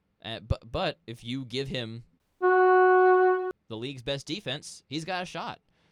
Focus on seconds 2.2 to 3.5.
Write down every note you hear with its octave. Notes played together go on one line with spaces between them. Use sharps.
F#4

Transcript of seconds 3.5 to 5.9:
the league's best defense, he's got a shot.